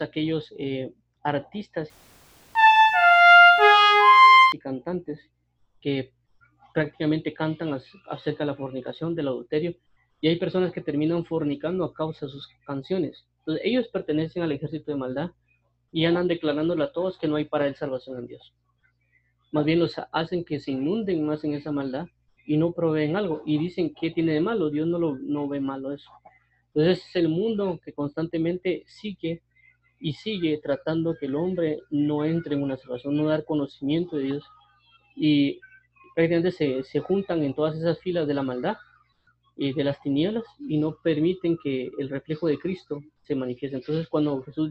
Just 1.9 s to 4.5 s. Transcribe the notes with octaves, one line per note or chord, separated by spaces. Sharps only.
A5
F5
G#4
C6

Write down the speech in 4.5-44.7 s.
y cantantes que prácticamente cantan acerca de la fornicación, del adulterio, y hay personas que terminan fornicando a causa de sus canciones. Entonces, ellos pertenecen al ejército de maldad y andan declarándole a todos que no hay para él salvación en Dios. Más bien los hacen que se inunden más en esa maldad y no proveen algo. Y dicen, ¿qué tiene de malo? Dios no, lo, no ve malo eso. Entonces es el mundo que constantemente sigue y sigue tratando que el hombre no entre en una salvación, no dar conocimiento de Dios. Y prácticamente se, se juntan en todas esas filas de la maldad y de las tinieblas y no permiten que el reflejo de Cristo se manifieste. Entonces cuando Jesús